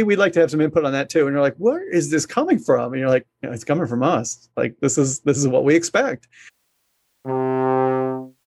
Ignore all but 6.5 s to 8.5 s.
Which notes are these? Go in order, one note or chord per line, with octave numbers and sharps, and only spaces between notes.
C3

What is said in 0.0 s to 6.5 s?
We'd like to have some input on that too. And you're like, where is this coming from? And you're like, you know, it's coming from us. Like this is this is what we expect.